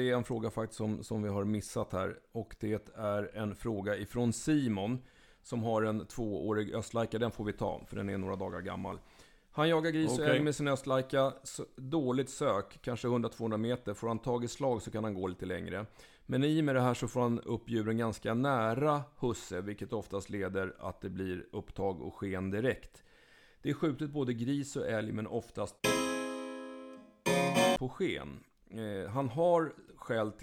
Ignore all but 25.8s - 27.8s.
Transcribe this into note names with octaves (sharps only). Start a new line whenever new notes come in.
C4 E4 G#4 D#5 G#5
C#3 F3 D#4 F4
F#3 A#3 C#4 D#4 F4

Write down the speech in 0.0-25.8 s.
Det är en fråga faktiskt som, som vi har missat här. Och det är en fråga ifrån Simon. Som har en tvåårig östlajka. Den får vi ta, för den är några dagar gammal. Han jagar gris och okay. älg med sin östlajka. Dåligt sök, kanske 100-200 meter. Får han tag i slag så kan han gå lite längre. Men i och med det här så får han upp djuren ganska nära husse. Vilket oftast leder att det blir upptag och sken direkt. Det är skjutet både gris och älg men oftast